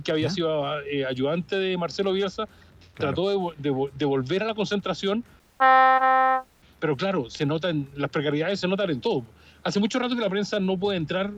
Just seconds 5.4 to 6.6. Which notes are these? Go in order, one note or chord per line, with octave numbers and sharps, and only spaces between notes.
C4
C4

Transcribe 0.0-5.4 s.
que había sido eh, ayudante de Marcelo Bielsa, trató de, vo- de vo- de volver a la concentración,